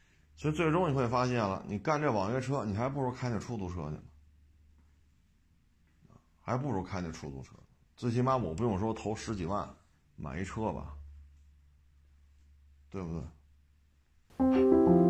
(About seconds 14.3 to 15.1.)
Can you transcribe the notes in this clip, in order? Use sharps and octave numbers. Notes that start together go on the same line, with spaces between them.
C4
G4
E4
F3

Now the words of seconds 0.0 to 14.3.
所以最终你会发现了，你干这网约车，你还不如开那出租车去呢，还不如开那出租车。最起码我不用说投十几万。买一车吧，对不对？